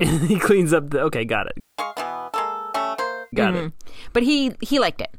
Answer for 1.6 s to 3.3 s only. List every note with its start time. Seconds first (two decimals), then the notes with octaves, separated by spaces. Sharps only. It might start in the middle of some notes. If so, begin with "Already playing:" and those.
1.78 G#3 F5 C#6
1.97 B2 E3 B3
2.34 G#3 A#3 A4
2.74 G3 A3 C#4
2.98 A#3 C5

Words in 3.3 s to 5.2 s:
Got it. Mm-hmm. But he he liked it.